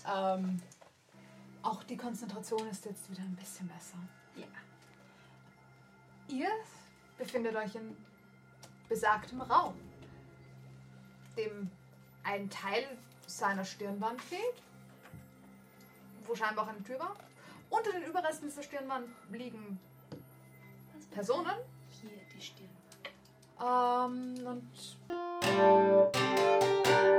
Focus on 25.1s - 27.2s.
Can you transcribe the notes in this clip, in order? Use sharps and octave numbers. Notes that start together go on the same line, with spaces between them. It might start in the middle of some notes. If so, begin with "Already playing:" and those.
Already playing: F4
A2 G3 D4
D3 G3 C4 G4
F4 A4
G4 A#4
A#2 G3 D4 G4 A#4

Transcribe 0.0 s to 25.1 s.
ähm, auch die Konzentration ist jetzt wieder ein bisschen besser. Ja. Ihr befindet euch in besagtem Raum, dem ein Teil seiner Stirnwand fehlt, wo scheinbar auch eine Tür war. Unter den Überresten dieser Stirnwand liegen Personen. Hier, die Stirn. Ähm, und